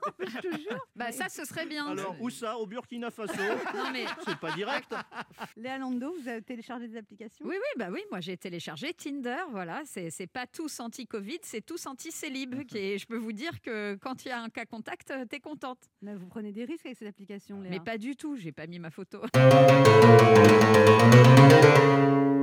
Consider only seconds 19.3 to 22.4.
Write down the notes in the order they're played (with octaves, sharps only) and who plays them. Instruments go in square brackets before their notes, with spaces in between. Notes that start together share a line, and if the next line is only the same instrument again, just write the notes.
[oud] C3
C#3
C#3
A2
A#2
A2
G#2
A#2
A2
A2
G#2
A2
A#2
B2
C3
C#3
D#3
D3
C#3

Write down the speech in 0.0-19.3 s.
Je te jure. Bah ça, ce serait bien. Alors, où ça? Au Burkina Faso? Non mais C'est pas direct. Léa Lando, vous avez téléchargé des applications? Oui, oui, bah oui. Moi, j'ai téléchargé Tinder. Voilà, c'est c'est pas tous anti-Covid, c'est tous anti-célib. qui est- Je peux vous dire que quand il y a un cas contact, euh, t'es contente. Mais Vous prenez des risques avec cette application, Léa Mais pas du tout. J'ai pas mis ma photo.